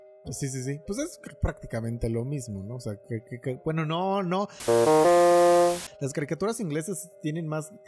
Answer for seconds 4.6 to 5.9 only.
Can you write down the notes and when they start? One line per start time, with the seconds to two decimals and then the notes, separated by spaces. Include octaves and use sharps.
4.68 A#2
4.86 D#3
5.05 F3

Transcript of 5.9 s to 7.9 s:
Las caricaturas inglesas tienen más,